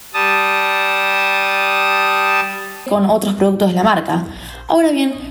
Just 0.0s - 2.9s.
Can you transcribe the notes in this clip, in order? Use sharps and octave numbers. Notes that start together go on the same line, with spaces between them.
G3 A5 D#6